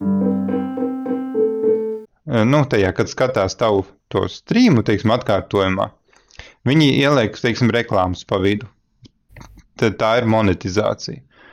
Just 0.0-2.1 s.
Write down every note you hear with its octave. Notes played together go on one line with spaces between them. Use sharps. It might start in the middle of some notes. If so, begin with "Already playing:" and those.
Already playing: G2 D3
C4
C4
C4
C4
A3
A3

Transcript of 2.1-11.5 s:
nu, tajā, kad skatās tavu to streamu, teiksim, atkārtojumā, viņi ieliek, teiksim, reklāmas pa vidu. Tad tā ir monetizācija.